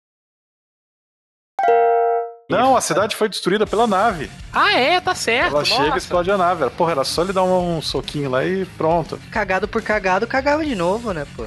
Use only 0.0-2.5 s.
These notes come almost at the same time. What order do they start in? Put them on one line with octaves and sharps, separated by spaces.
G5 F5 A#4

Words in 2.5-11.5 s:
Não, a cidade foi destruída pela nave. Ah, é, tá certo. Ela chega e nossa. explode a nave. Porra, era só ele dar um, um soquinho lá e pronto. Cagado por cagado, cagava de novo, né, pô?